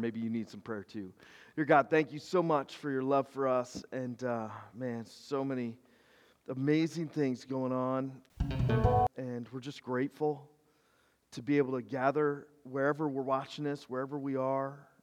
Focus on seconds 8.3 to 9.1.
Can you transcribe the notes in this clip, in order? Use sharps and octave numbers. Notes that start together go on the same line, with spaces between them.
C#3
C3
B2
A#2 A3
A2 B3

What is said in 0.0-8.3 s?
Maybe you need some prayer too. Dear God, thank you so much for your love for us. And uh, man, so many amazing things going on.